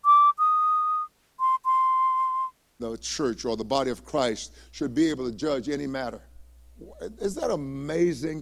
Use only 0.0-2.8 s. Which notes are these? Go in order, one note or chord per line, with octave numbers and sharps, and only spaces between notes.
D6
D#6
C6
C6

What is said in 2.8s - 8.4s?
the church or the body of Christ should be able to judge any matter. Is that amazing